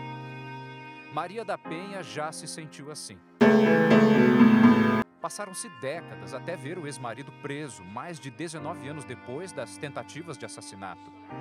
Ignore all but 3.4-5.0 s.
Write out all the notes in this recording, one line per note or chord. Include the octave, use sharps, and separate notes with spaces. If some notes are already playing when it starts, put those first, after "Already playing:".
C#2 A3
E3
C#2 A3
B2
A2
A2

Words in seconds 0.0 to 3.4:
Maria da Penha já se sentiu assim.